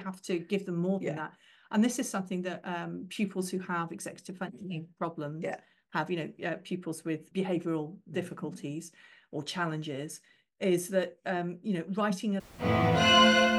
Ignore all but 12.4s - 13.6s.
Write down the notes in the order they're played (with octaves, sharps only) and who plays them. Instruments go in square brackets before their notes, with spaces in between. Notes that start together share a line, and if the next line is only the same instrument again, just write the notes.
[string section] F2 A2 E3 B3
A3 F4 C5 F#6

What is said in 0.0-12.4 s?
have to give them more than Yeah. that. And this is something that um, pupils who have executive functioning problems Yeah. have, you know, uh, pupils with behavioural difficulties or challenges, is that um, you know writing a